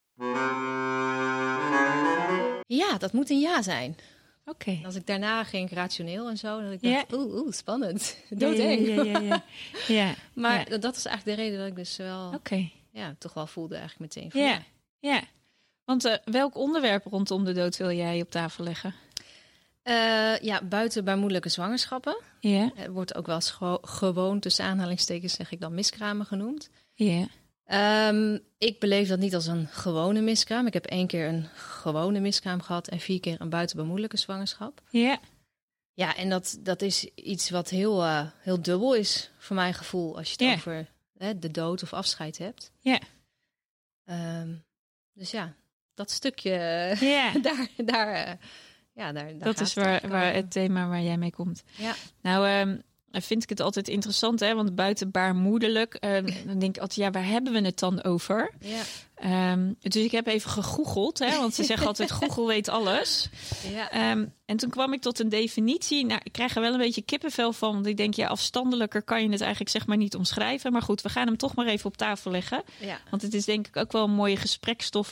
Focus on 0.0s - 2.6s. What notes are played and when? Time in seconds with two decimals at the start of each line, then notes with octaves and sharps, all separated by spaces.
0.19 B2
0.34 C3
0.49 C3
1.57 D3
1.70 C#3
1.83 D3
2.03 E3
2.16 F3
2.27 F#3
2.38 B3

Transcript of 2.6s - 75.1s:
ja, dat moet een ja zijn. Oké. Als ik daarna ging rationeel en zo, dat ik Ja. dacht, oeh, oeh, spannend. Doodeng. Ja, ja, ja. ja. Maar dat was eigenlijk de reden dat ik dus wel, Oké. ja, toch wel voelde eigenlijk meteen van Ja. Ja. Want uh, welk onderwerp rondom de dood wil jij op tafel leggen? Uh, ja, buiten baarmoedelijke zwangerschappen. Ja. Wordt ook wel eens gewoon tussen aanhalingstekens zeg ik dan miskramen genoemd. Ja. Um, ik beleef dat niet als een gewone miskraam. Ik heb één keer een gewone miskraam gehad en vier keer een buitenbaarmoedelijke zwangerschap. Ja. Ja, en dat, dat is iets wat heel, uh, heel dubbel is voor mijn gevoel als je het over hè, de dood of afscheid hebt. Ja. Um, dus ja, dat stukje, daar, daar, uh, ja, daar, daar Dat is waar, waar het thema waar jij mee komt. Ja. Nou, ehm, vind ik het altijd interessant, hè? Want buiten baarmoederlijk, ehm, dan denk ik altijd, ja, waar hebben we het dan over? Ja, Ehm, dus ik heb even gegoogeld, hè? Want ze zeggen altijd, Google weet alles. ja. Ehm, en toen kwam ik tot een definitie. Nou, ik krijg er wel een beetje kippenvel van. Want ik denk, ja, afstandelijker kan je het eigenlijk zeg maar niet omschrijven. Maar goed, we gaan hem toch maar even op tafel leggen. ja. Want het is denk ik ook wel een mooie gesprekstof.